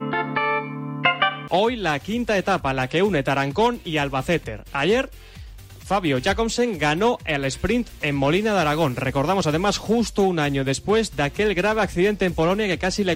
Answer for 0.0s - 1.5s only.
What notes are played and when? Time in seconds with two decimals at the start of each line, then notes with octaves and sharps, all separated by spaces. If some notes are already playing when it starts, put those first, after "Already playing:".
Already playing: D3 A3 C4
0.13 F4 A4
0.36 A4 D5
1.05 C5 F5
1.22 D5 G5